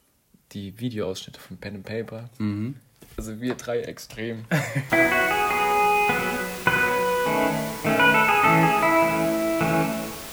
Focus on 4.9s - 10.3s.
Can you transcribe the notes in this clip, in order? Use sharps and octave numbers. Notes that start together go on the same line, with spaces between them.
F#3 B3 E4
F#4
G#4
F#3 B3 G#4
F#3 B3
F#3 B3 B4
D#3 A3 C#4
D#3 A3 C#4
B4
A4
G#4
E3 A3 C#4 A4
G#4
E4
E3 A3 C#4
E3 A3 C#4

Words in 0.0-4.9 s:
die Videoausschnitte von Pen and Paper. Mhm. Also wir drei extrem